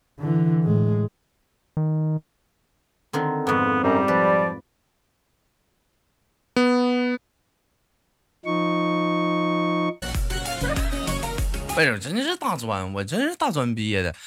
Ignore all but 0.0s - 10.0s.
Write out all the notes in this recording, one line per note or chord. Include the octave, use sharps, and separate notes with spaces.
D3 E3
A2 G#3
D#3
D3 D#3 C4
F2 G#2 B3
F#2 G3 C5 A#5
F3 B4 D5
B3
F3 D#4 C#6